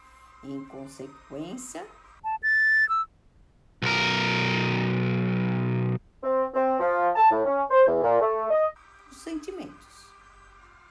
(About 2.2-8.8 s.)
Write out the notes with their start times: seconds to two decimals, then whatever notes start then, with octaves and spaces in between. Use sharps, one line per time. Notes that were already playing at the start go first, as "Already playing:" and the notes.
2.24 A5
2.43 A6
2.89 E6
3.82 B1 A#4
6.23 C4
6.54 C4
6.80 F3
7.16 A5
7.30 A2
7.45 C#4
7.70 C5
7.86 E2
8.03 A#2
8.21 A3
8.51 D#5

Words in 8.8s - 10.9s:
os sentimentos.